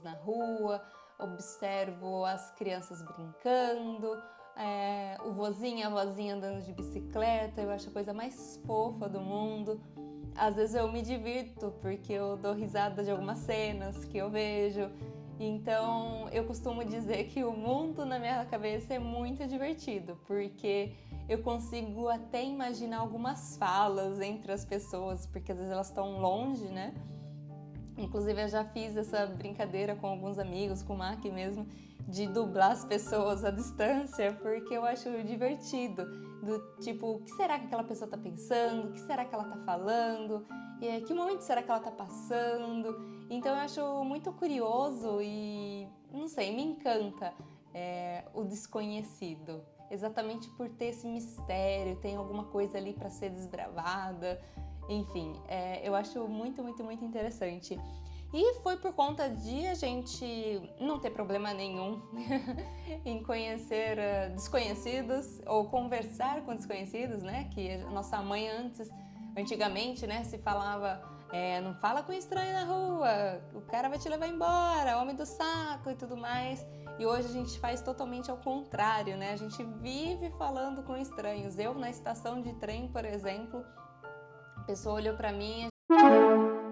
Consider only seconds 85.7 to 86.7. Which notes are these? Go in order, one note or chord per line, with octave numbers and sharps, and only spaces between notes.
E4
G#4
C#4
A3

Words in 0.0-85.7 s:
na rua, observo as crianças brincando, é, o vozinho a vozinha andando de bicicleta, eu acho a coisa mais fofa do mundo. Às vezes eu me divirto porque eu dou risada de algumas cenas que eu vejo. Então eu costumo dizer que o mundo na minha cabeça é muito divertido, porque eu consigo até imaginar algumas falas entre as pessoas, porque às vezes elas estão longe, né? Inclusive eu já fiz essa brincadeira com alguns amigos, com o Mac mesmo, de dublar as pessoas à distância, porque eu acho divertido. Do tipo, o que será que aquela pessoa tá pensando? O que será que ela tá falando? E que momento será que ela tá passando? Então eu acho muito curioso e, não sei, me encanta é, o desconhecido exatamente por ter esse mistério, tem alguma coisa ali para ser desbravada. Enfim, é, eu acho muito, muito, muito interessante. E foi por conta de a gente não ter problema nenhum em conhecer uh, desconhecidos ou conversar com desconhecidos, né? Que a nossa mãe antes, antigamente, né, se falava é, não fala com estranho na rua, o cara vai te levar embora, homem do saco e tudo mais. E hoje a gente faz totalmente ao contrário, né? A gente vive falando com estranhos. Eu na estação de trem, por exemplo, a pessoa olhou para mim, a